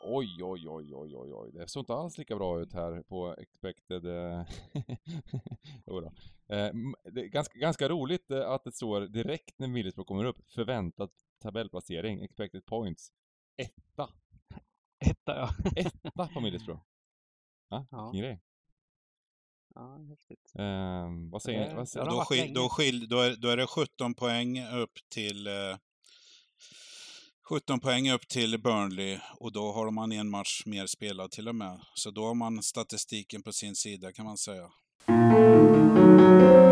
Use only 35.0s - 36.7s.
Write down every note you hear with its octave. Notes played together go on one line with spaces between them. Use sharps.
A#2
A3
D#3
D#3
F#3
F#3
C4